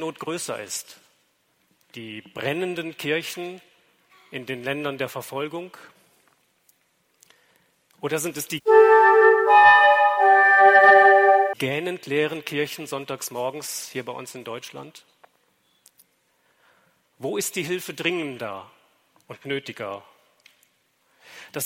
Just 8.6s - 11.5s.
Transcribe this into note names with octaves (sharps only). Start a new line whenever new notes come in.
G4 A4
D5 G#5 B5 D#6
G4 D5 G5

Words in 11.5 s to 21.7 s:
gähnend leeren Kirchen sonntags morgens hier bei uns in Deutschland? Wo ist die Hilfe dringender und nötiger? Das